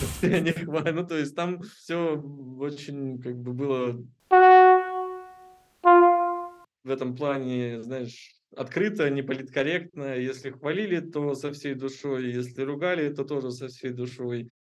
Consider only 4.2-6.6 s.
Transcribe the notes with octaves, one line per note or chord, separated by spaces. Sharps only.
F#4
F4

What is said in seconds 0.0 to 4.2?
когда тебя не хвалят. Ну, то есть там все очень как бы было